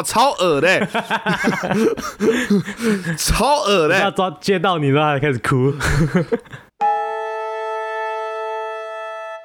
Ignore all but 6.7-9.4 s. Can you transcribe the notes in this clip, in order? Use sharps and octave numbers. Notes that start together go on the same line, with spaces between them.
A4 E5 G#5 A5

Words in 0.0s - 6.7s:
超恶的、欸超恶的、要抓接到你，然后还开始哭。